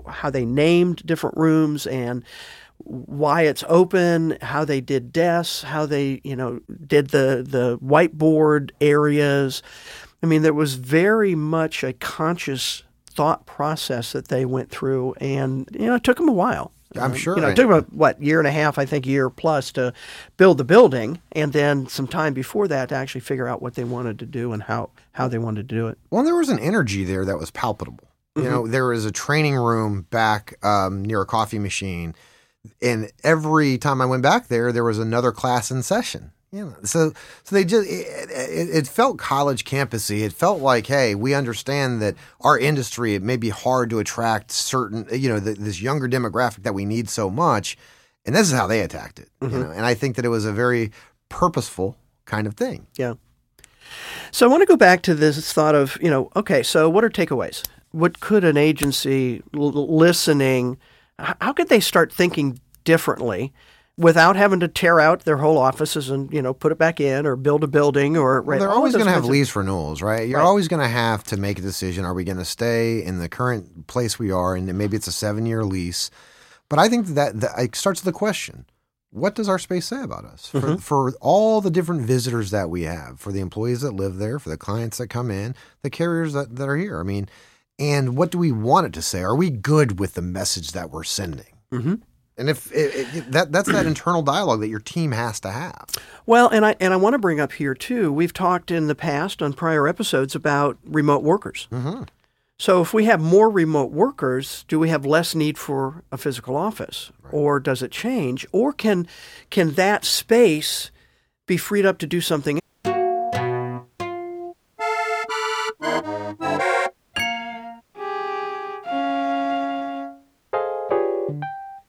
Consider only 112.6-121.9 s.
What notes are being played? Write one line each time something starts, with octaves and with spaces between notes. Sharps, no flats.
A#3 F#4
B2 B3
F4
A4 F5 A5
A4 B5 D6 F6 F#6
E2 D#3 D#4 E4 C6 F#6
G#2 D#4
G2 D3 C4 E4 E6
F#4 A#4 C5 C#5 F5 G5
A#3 F5 G#6 C#7 F7
G4 G#4
C#4 F5
G#4 A4 C5 D#5 F5 G#5
F4 G4 G#4 B4 C#5 D5
D3
G5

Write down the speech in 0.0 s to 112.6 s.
how they named different rooms and why it's open, how they did desks, how they you know did the the whiteboard areas. I mean, there was very much a conscious thought process that they went through, and you know, it took them a while. I'm Um, sure. You know, it took about a, what year and a half, I think, year plus to build the building, and then some time before that to actually figure out what they wanted to do and how how they wanted to do it. Well, there was an energy there that was palpable. You know, there was a training room back um, near a coffee machine, and every time I went back there, there was another class in session. You know, so so they just it, it, it felt college campusy. It felt like, hey, we understand that our industry it may be hard to attract certain, you know, the, this younger demographic that we need so much, and this is how they attacked it. You mm-hmm. know, and I think that it was a very purposeful kind of thing. Yeah. So I want to go back to this thought of, you know, okay, so what are takeaways? What could an agency l- listening, how could they start thinking differently without having to tear out their whole offices and, you know, put it back in or build a building or, Well, right? they're always going to have lease renewals, right? You're Right. always going to have to make a decision. Are we going to stay in the current place we are, and maybe it's a seven year lease? But I think that, that it starts with the question: What does our space say about us? For, Mm-hmm. for all the different visitors that we have, for the employees that live there, for the clients that come in, the carriers that, that are here. I mean, and what do we want it to say? Are we good with the message that we're sending? Mhm. And if it, it, that that's that internal dialogue that your team has to have. Well, and I and I want to bring up here too. We've talked in the past on prior episodes about remote workers. Mhm. So if we have more remote workers, do we have less need for a physical office, or does it change, or can can that space be freed up to do something